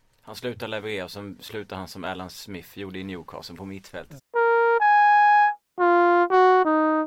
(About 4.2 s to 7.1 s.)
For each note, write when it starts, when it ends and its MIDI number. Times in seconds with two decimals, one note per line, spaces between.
4.35 4.79 70
4.80 5.50 80
5.79 6.23 65
6.31 6.63 66
6.65 7.02 63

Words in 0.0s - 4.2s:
Han slutar leverera som slutar han som Alan Smith gjorde i Newcastle på mittfältet.